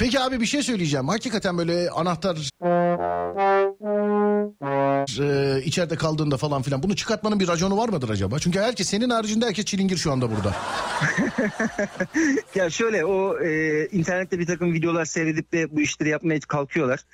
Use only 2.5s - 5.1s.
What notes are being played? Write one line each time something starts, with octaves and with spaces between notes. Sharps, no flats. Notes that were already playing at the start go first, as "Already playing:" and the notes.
F3
F2
G3
G#3
C#3